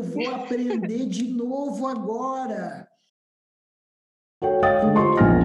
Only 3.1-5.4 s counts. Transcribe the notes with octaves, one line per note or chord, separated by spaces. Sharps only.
F#4 A4 C#5 G5
C#5 D#5 F5 G5 D#6 A6
D3 G#3 A3
F4 G4 C5 D#5 C6 C#6
E1 A#1 B3 G#5 F6 A#6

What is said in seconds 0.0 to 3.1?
vou aprender de novo agora?